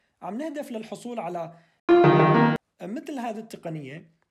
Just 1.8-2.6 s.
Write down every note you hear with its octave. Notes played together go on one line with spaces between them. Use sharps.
F4
D#3
D#3
A#3